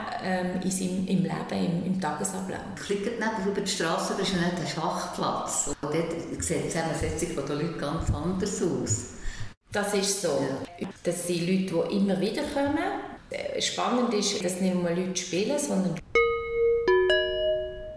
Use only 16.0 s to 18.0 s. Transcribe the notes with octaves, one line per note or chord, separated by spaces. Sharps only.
A#4
F#4
D#5